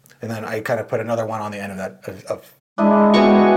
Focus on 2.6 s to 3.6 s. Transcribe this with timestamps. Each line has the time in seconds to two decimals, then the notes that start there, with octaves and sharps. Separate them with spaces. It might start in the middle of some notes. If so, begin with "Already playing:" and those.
2.78 G#3 D4 E4 D#5
3.14 B3 F#4 G5 G#5 C#6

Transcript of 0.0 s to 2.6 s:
And then I kind of put another one on the end of that of, of